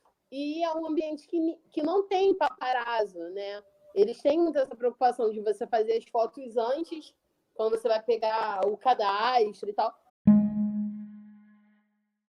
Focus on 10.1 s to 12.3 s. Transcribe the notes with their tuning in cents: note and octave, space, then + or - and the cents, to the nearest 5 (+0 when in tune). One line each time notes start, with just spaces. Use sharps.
G#3 +15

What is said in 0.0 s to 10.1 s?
E é um ambiente que, que não tem paparazzo, né? Eles têm muita essa preocupação de você fazer as fotos antes, quando você vai pegar o cadastro e tal,